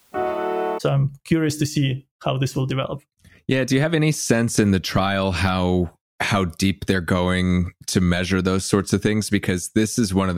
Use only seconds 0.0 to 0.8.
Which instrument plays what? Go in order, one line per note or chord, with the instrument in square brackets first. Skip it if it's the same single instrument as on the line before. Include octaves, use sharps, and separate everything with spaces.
[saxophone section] F#3 A3 E4 A4 D#5 [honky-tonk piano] F#4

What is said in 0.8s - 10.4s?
So, I'm curious to see how this will develop. Yeah. Do you have any sense in the trial how how deep they're going to measure those sorts of things because this is one of